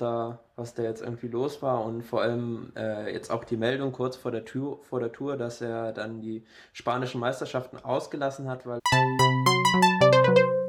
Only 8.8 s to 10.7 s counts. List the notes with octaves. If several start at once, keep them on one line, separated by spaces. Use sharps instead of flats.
B5
C3 A5
C3 B5
F#3 C6
B5
F#3
A5
C3 D5
C5
F#3 B4
C5